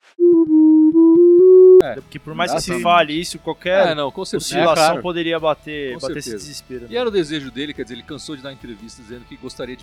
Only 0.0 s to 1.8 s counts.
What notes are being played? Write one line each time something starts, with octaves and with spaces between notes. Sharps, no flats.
F4
E4
D#4
E4
F4
F#4